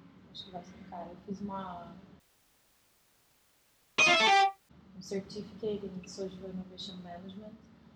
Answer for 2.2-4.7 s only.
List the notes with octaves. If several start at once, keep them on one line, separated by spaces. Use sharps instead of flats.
D#5
F4
E5
A4
G4